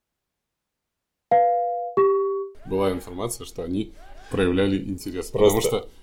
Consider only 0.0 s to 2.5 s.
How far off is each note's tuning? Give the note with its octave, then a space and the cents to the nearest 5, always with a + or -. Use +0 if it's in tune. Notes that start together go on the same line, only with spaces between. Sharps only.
B4 -10 F5 +0
G4 +0 C#6 +25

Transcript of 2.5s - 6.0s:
была информация, что они проявляли интерес. Просто... Потому что